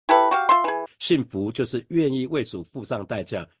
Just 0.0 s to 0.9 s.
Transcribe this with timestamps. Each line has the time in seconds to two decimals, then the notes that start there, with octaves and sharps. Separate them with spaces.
0.09 E4 G4 A4 B4
0.31 F#4 G4 F5
0.49 F4 E5 C6
0.64 E3 G#4